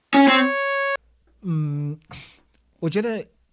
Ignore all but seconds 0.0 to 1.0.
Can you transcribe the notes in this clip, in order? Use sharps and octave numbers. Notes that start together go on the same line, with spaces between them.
C#4 C#5
C4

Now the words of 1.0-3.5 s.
嗯，我觉得